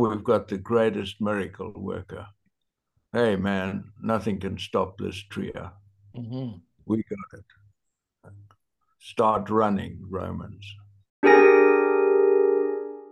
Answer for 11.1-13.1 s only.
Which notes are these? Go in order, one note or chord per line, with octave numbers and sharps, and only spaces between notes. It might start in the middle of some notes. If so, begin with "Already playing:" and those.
D4 G4 G#4 A#4 G#5 A#6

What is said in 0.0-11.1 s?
we've got the greatest miracle worker. Hey, man, nothing can stop this trio. Mhm. We got it. Start running, Romans.